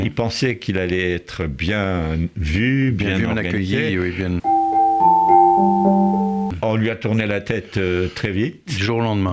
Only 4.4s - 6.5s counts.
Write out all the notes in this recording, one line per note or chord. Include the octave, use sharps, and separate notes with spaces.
E4 G5
A4 G5
F3 A5
F4 G5
G3
G3
A4